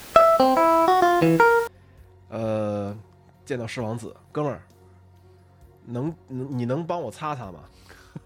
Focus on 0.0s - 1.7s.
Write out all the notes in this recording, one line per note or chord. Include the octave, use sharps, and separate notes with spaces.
E5
C4
E4
F#4
F4
E3
A#4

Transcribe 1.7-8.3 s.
呃，见到狮王子，哥们儿，能能你能帮我擦擦吗？